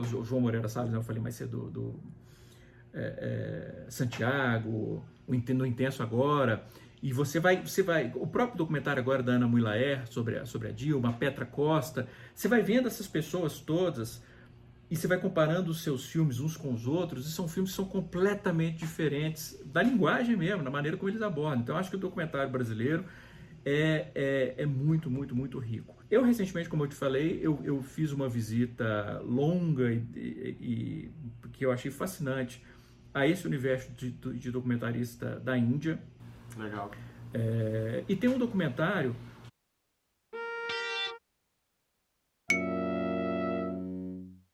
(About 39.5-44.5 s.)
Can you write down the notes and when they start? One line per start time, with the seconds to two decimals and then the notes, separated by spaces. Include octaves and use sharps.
40.35 A#4
40.70 G4
42.50 F#2 A#2 E5 C#7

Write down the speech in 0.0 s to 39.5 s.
o João Moreira Salles, né, eu falei mais cedo, do, do é, é, Santiago, No Intenso Agora, e você vai, você vai, o próprio documentário agora da Ana Muilaer sobre a, sobre a Dilma, Petra Costa, você vai vendo essas pessoas todas e você vai comparando os seus filmes uns com os outros, e são filmes que são completamente diferentes da linguagem mesmo, da maneira como eles abordam. Então, acho que o documentário brasileiro é, é, é, muito, muito, muito rico. Eu, recentemente, como eu te falei, eu, eu fiz uma visita longa e, e, e, que eu achei fascinante a esse universo de, de documentarista da Índia. Legal. É, e tem um documentário